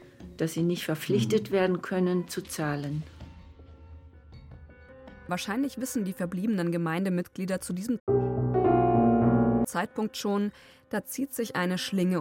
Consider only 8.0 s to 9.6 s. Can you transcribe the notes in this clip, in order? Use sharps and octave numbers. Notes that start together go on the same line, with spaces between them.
B1 G4
B1
F#4
B1 F4
A#2
B1